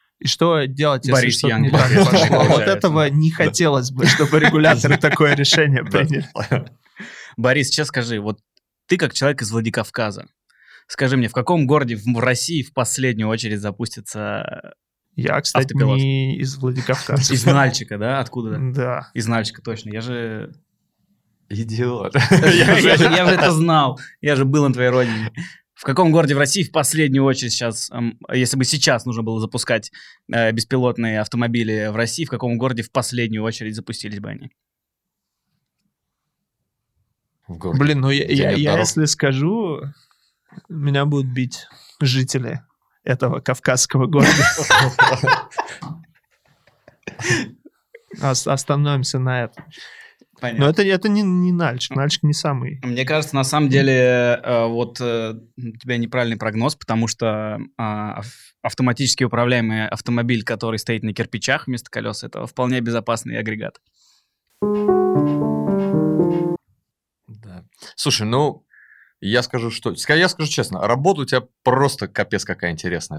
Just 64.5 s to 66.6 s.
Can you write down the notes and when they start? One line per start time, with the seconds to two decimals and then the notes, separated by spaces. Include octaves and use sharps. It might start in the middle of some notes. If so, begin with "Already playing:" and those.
64.62 G#3
64.88 F#4
65.15 D3
65.41 A3
65.67 G3
65.93 D#3
66.19 F3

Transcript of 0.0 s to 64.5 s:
И что делать, если Борис что-то не так пошло? Вот этого не хотелось бы, чтобы регуляторы такое решение приняли. Борис, сейчас скажи, вот ты как человек из Владикавказа, скажи мне, в каком городе в России в последнюю очередь запустится я, кстати, Автопилот. не из Владикавказа. Из Нальчика, да? Откуда? Да. Из Нальчика, точно. Я же... Идиот. Я же это знал. Я же был на твоей родине. В каком городе в России в последнюю очередь сейчас, если бы сейчас нужно было запускать э, беспилотные автомобили в России, в каком городе в последнюю очередь запустились бы они? В городе. Блин, ну я, я, я если скажу, меня будут бить жители этого кавказского города. Остановимся на этом. Понятно. Но это, это не, не Нальчик. Нальчик не самый. Мне кажется, на самом деле, э, вот э, у тебя неправильный прогноз, потому что а, автоматически управляемый автомобиль, который стоит на кирпичах вместо колес, это вполне безопасный агрегат.